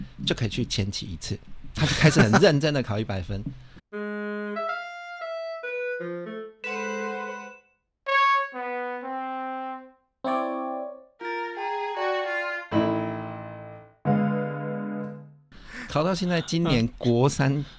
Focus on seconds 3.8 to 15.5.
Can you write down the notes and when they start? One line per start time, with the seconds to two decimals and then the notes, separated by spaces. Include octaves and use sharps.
3.93 G#3
4.56 E5
4.69 F5
5.21 E5
5.63 B4
6.00 F3
6.26 A3
6.64 G#3 A4 B4 C5 F#5 E7
8.07 C#5
8.54 B3
9.03 C4
10.24 C4 E4 C#5 D5
11.21 F4 A#4 A6
11.57 G#4 G5 A5 A#5
11.97 F#4 D5 G5 A5
12.27 F4
12.71 A1 D#3 E4 B5
14.05 D3 G#3 B3 F5